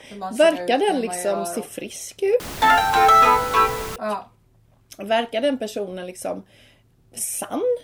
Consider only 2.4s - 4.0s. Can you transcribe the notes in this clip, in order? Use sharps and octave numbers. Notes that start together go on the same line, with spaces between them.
C4 E4 A4 A5
F5
G5
C4 F4 A4 G5
E5
B3 E4 A4 B4
A3 E4 G4